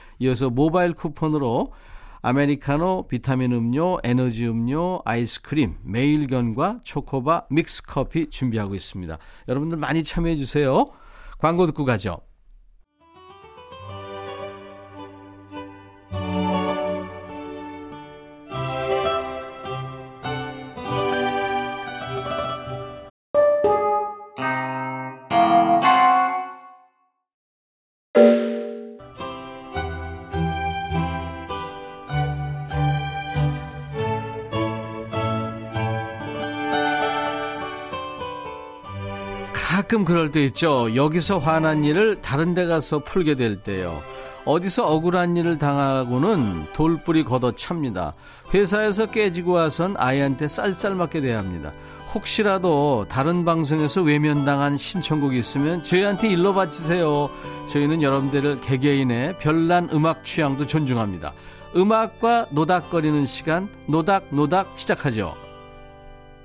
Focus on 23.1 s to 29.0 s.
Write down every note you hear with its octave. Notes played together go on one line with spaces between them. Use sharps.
D5
G#4
C3 D#4
E2 A2 C#3 G#3 A#3
C4 C#4 F#4 F#5 A5 C6
A#3 F#4 G#4 A#4 B4 D5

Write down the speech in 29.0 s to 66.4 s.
가끔 그럴 때 있죠. 여기서 화난 일을 다른 데 가서 풀게 될 때요. 어디서 억울한 일을 당하고는 돌뿌리 걷어찹니다. 회사에서 깨지고 와선 아이한테 쌀쌀 맞게 대합니다. 혹시라도 다른 방송에서 외면당한 신청곡이 있으면 저희한테 일러 바치세요. 저희는 여러분들을 개개인의 별난 음악 취향도 존중합니다. 음악과 노닥거리는 시간 노닥노닥 시작하죠.